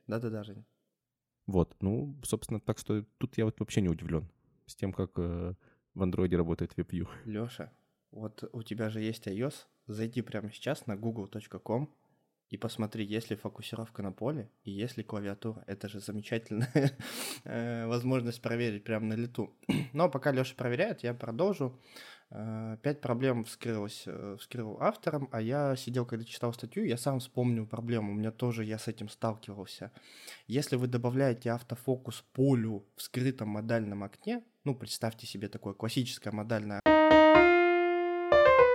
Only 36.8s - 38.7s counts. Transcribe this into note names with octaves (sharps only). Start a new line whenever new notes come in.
D#4
D#4
F4
D5
C5
B4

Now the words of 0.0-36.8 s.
Да-да-да, Жень. Вот, ну, собственно, так что тут я вот вообще не удивлен с тем, как э, в андроиде работает WebView. Леша, вот у тебя же есть iOS, зайди прямо сейчас на google.com и посмотри, есть ли фокусировка на поле и есть ли клавиатура. Это же замечательная э, возможность проверить прямо на лету. Но пока Леша проверяет, я продолжу. Э, пять проблем вскрылось, э, вскрыл автором, а я сидел, когда читал статью, я сам вспомнил проблему, у меня тоже, я с этим сталкивался. Если вы добавляете автофокус полю в скрытом модальном окне, ну, представьте себе такое классическое модальное